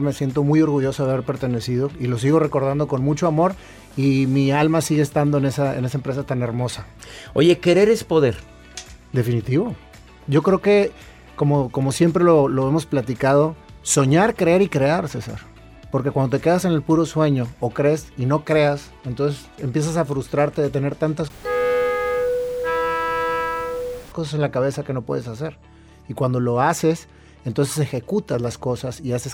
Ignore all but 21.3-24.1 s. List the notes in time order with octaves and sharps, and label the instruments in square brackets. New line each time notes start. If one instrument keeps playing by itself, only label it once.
[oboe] G#4 [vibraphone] B4
[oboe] E4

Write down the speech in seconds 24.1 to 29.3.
cosas en la cabeza que no puedes hacer. Y cuando lo haces, entonces ejecutas las cosas y haces